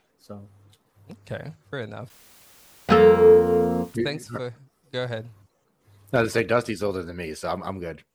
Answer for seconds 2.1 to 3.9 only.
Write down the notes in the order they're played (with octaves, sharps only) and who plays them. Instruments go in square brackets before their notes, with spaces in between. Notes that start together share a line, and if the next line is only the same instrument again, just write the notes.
[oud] F2 A#3 A4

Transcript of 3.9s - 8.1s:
Thanks for. Go ahead. Not to say Dusty's older than me, so I'm I'm good.